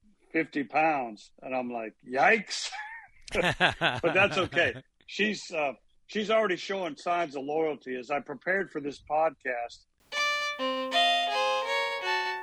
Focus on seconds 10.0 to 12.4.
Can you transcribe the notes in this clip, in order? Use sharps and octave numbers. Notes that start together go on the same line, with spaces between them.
D5 D6
C4
D#5 F5
G#4 C5
A#4 C#5
F#4 A5